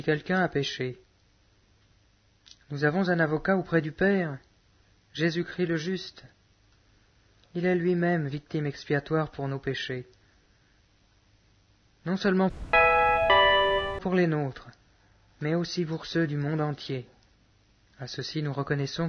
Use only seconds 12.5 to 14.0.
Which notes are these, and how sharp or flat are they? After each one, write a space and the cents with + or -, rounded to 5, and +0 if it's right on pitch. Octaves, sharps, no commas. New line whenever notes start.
B4 +0 E5 +0 G#5 +5
G4 +0 D5 +0 B5 +0